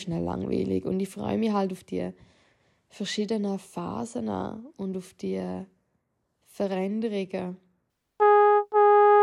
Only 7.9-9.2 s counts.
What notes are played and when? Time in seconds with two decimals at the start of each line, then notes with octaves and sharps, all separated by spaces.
8.21 G#4
8.75 G#4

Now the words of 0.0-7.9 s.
schnell langweilig. Und ich freue mich halt auf die verschiedenen Phasen und auf die Veränderungen.